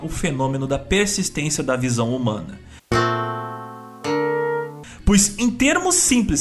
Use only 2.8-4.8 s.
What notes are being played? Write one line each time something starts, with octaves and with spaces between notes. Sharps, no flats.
A#2 A3 C4 F#4
D3 A#4